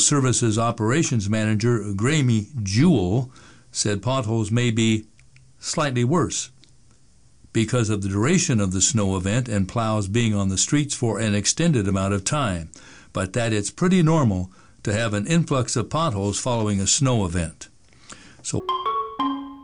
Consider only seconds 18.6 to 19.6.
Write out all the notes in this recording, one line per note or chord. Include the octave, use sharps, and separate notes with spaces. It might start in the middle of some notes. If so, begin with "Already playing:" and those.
Already playing: F#4
C6
A4 C#6
C#4 C6